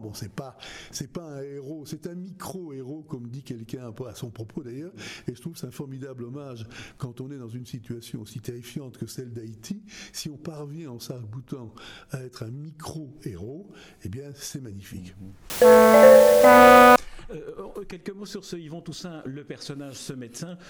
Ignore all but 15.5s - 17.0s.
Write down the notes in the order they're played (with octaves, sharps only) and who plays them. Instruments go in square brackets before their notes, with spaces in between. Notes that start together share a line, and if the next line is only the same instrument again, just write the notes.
[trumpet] A3 [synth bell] B4
[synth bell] D5
C5
[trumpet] B3 [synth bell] D5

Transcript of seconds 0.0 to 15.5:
Bon, c'est pas, c'est pas un héros, c'est un micro-héros, comme dit quelqu'un à son propos d'ailleurs. Et je trouve c'est un formidable hommage quand on est dans une situation aussi terrifiante que celle d'Haïti. Si on parvient en aboutant à être un micro-héros, eh bien, c'est magnifique.